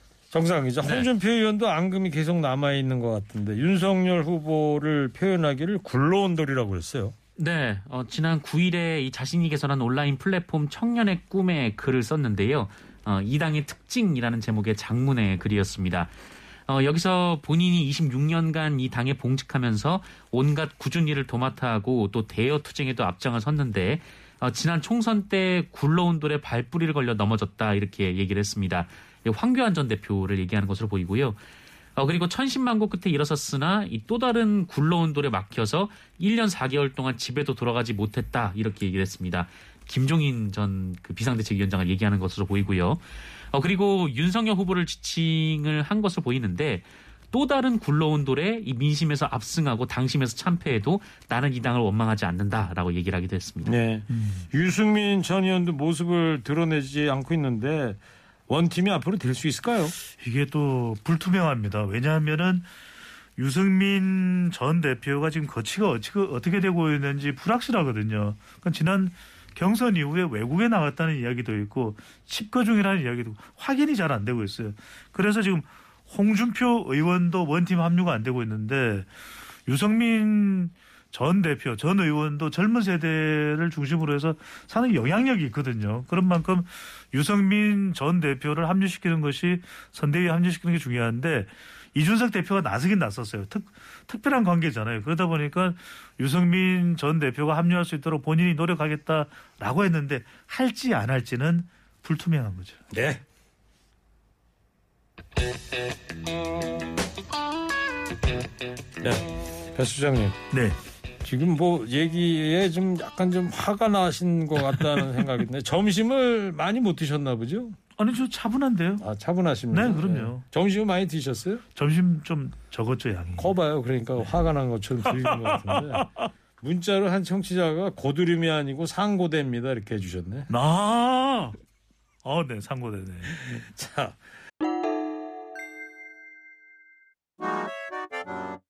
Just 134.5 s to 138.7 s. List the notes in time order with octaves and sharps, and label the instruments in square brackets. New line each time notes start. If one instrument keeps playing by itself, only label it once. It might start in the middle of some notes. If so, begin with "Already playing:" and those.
[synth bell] D#4 F4 F#5
D#4 A4 E5 F#5
G6 C7
[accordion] F3 G3 G#3 A#3 D#4 F#4
C#5 E5
D#4 F#4 D5
C4 A4 D5 F5 G5
F#2 A#2 F#3 G3 D4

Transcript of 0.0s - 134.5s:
정상 기자, 네. 홍준표 의원도 앙금이 계속 남아 있는 것 같은데 윤석열 후보를 표현하기를 굴러온돌이라고 했어요. 네, 어, 지난 9일에 이 자신이 개설한 온라인 플랫폼 청년의 꿈에 글을 썼는데요. 어, 이 당의 특징이라는 제목의 장문의 글이었습니다. 어, 여기서 본인이 26년간 이 당에 봉직하면서 온갖 꾸준 일을 도맡아 하고 또 대여 투쟁에도 앞장을 섰는데 어, 지난 총선 때 굴러온 돌에 발뿌리를 걸려 넘어졌다 이렇게 얘기를 했습니다. 이 황교안 전 대표를 얘기하는 것으로 보이고요. 어, 그리고 천신만고 끝에 일어섰으나 이 또 다른 굴러온 돌에 막혀서 1년 4개월 동안 집에도 돌아가지 못했다 이렇게 얘기를 했습니다. 김종인 전 그 비상대책위원장을 얘기하는 것으로 보이고요. 어, 그리고 윤석열 후보를 지칭을 한 것으로 보이는데 또 다른 굴러온 돌에 이 민심에서 압승하고 당심에서 참패해도 나는 이 당을 원망하지 않는다라고 얘기를 하기도 했습니다. 네. 유승민 전 의원도 모습을 드러내지 않고 있는데 원팀이 앞으로 될 수 있을까요? 이게 또 불투명합니다. 왜냐하면은 유승민 전 대표가 지금 거치가 어찌- 어떻게 되고 있는지 불확실하거든요. 그러니까 지난 경선 이후에 외국에 나갔다는 이야기도 있고 칩거 중이라는 이야기도 확인이 잘 안 되고 있어요. 그래서 지금 홍준표 의원도 원팀 합류가 안 되고 있는데 유승민 전 대표, 전 의원도 젊은 세대를 중심으로 해서 상당히 영향력이 있거든요. 그런 만큼 유승민 전 대표를 합류시키는 것이 선대위에 합류시키는 게 중요한데 이준석 대표가 나서긴 나섰어요. 특, 특별한 관계잖아요. 그러다 보니까 유승민 전 대표가 합류할 수 있도록 본인이 노력하겠다라고 했는데 할지 안 할지는 불투명한 거죠. 네. 네. 배 수장님. 네. 지금 뭐 얘기에 좀 약간 좀 화가 나신 것 같다는 생각이 드네. 점심을 많이 못 드셨나 보죠? 아니 저 차분한데요. 아 차분하십니다. 네, 그럼요. 점심을 많이 드셨어요? 점심 좀 적었죠 양이. 커봐요. 그러니까 화가 난 것처럼 들리는 것 같은데. 문자로 한 청취자가 고드름이 아니고 상고대입니다. 이렇게 해주셨네. 아, 어, 네, 상고되네. 자,